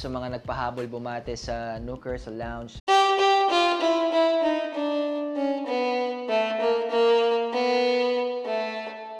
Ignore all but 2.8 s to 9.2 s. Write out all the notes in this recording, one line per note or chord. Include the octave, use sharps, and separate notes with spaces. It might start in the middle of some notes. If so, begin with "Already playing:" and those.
G4
G4
F4
E4
E4
D#4
D4
C#4
B3
A3
A#3
A#3
B3
A3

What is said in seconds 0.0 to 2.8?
sa mga nagpahabol bumate sa Nooker, sa lounge,